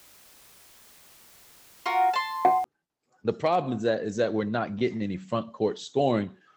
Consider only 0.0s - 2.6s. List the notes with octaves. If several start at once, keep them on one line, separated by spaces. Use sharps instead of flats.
F4 F#4 A#4
A5 C6
F#5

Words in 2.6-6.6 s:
the problem is that is that we're not getting any front court scoring